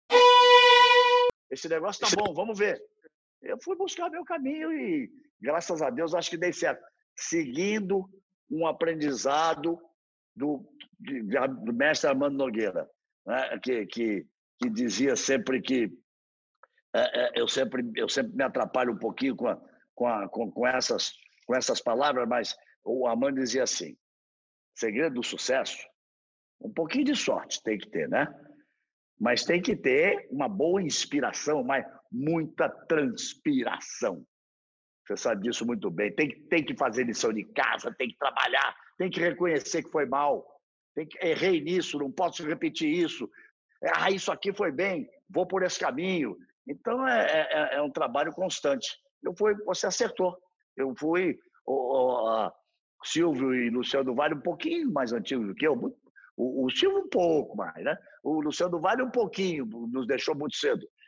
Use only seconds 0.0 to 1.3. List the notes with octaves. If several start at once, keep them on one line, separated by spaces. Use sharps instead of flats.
B4